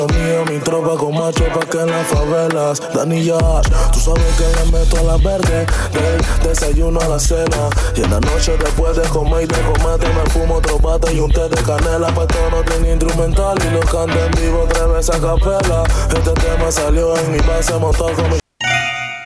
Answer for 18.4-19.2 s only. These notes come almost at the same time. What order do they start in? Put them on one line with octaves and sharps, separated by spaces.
A#5 F#5 D6 F5 D#6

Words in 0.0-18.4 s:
los míos, mi tropa con macho pa' que en las favelas. Dani Yash, tú sabes que le meto a la verde, del desayuno a la cena. Y en la noche después de comer y de comerte me fumo otro bate y un té de canela. Pues todo no tiene instrumental y lo canto en vivo tres veces a capela. Este tema salió en mi base montado con mi